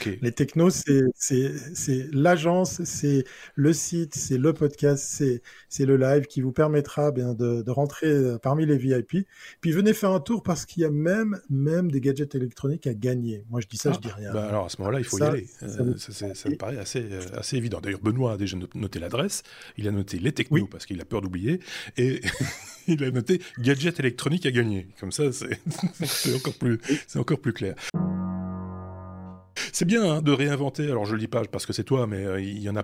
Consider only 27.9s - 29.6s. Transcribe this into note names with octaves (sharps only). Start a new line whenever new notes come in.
F#1 F#2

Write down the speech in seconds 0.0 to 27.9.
Les technos, c'est c'est l'agence, c'est le site, c'est le podcast, c'est c'est le live qui vous permettra bien de, de rentrer euh, parmi les VIP. Puis venez faire un tour parce qu'il y a même même des gadgets électroniques à gagner. Moi, je dis ça, je dis rien. Bah alors à ce moment-là, il faut y aller. Euh, ça, ça, me paraît assez euh, assez évident. D'ailleurs, Benoît a déjà noté l'adresse. Il a noté les technos parce qu'il a peur d'oublier et il a noté gadget électronique à gagner. Comme ça, c'est encore plus, c'est encore plus clair.